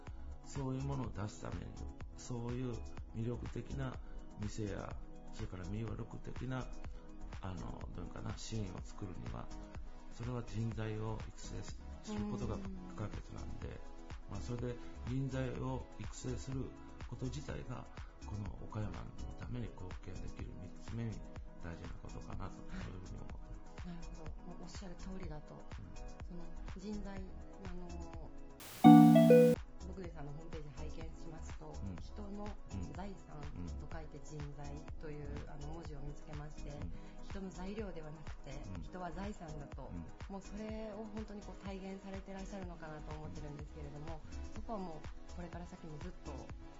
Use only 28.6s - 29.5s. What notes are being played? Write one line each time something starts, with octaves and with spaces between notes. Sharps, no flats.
E3 A#3 D4 F#5
E5
B4